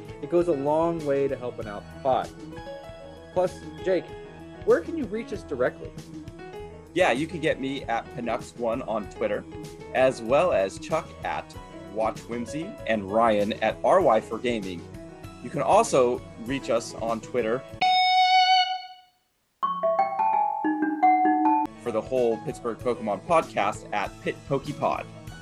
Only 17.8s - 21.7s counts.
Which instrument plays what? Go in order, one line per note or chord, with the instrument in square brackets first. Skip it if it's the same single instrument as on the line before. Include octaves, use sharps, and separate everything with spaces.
[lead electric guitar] F#5
[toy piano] C#6
E5
G5
A5
G#5
D#4
D4
F#5
D#4
A5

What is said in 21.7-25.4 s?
for the whole Pittsburgh Pokemon podcast at Pit Pokepod.